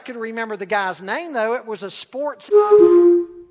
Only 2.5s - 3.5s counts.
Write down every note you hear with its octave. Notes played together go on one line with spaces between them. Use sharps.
G#4
F4